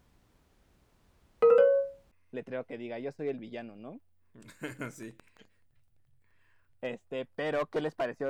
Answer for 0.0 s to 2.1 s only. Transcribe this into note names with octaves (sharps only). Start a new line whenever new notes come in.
A#4
B4
C#5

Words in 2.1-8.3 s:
letrero que diga yo soy el villano, ¿no? sí. Este, pero ¿qué les pareció?